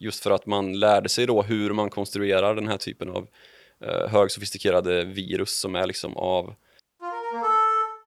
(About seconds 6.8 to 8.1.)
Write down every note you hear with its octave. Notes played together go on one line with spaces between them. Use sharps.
F4
A#4
A#4
A#3
A4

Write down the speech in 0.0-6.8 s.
Just för att man lärde sig då hur man konstruerar den här typen av eh, högsofistikerade virus som är liksom av